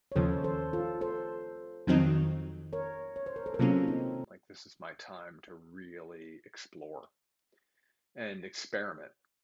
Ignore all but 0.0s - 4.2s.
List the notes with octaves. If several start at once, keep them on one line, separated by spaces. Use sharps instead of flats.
C#5
D#2 C#3 F3 A4 C5
A4 C5
F4 A4
A4 C5
F2 D#3 F#3 C4 D#4
A#4 C#5
C#5
C5
A#4
A4 C5
A#4
C3 F#3 A#3 C#4 F4 A4
C4 D#4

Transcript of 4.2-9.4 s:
Like this is my time to really explore and experiment